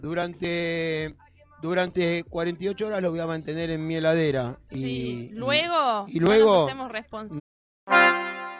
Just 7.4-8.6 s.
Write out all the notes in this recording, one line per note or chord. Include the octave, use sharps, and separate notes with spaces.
G3 C4 F4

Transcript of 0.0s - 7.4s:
Durante, durante 48 horas lo voy a mantener en mi heladera. Sí. Y, luego, y luego no nos hacemos responsables.